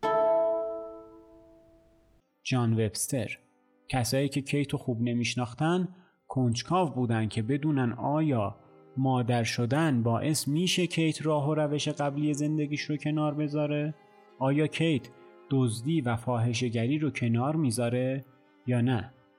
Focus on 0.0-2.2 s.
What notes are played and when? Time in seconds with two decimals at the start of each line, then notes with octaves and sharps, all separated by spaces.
0.03 E4 A4